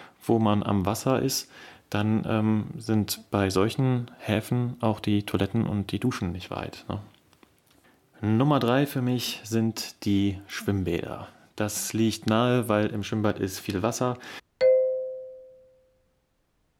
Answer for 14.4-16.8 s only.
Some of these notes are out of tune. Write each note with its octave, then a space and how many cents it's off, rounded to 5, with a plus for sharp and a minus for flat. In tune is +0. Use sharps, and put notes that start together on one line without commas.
C5 -20 D#5 +20